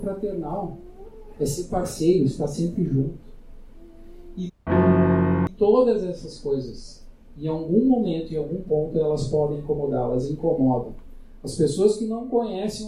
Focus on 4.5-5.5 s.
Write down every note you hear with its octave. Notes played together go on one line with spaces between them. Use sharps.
F#1 F#2 F3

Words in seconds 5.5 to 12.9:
todas essas coisas em algum momento, em algum ponto, elas podem incomodar, elas incomodam. As pessoas que não conhecem